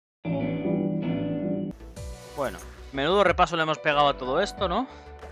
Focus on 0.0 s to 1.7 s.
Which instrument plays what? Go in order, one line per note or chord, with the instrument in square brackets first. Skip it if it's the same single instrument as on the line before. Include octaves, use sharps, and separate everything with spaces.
[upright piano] A1 [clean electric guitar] D4
[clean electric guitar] C#4
B3 D4
[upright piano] G2 E3 G3
[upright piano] A1 [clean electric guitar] B3 D4
[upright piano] G2 E3 G3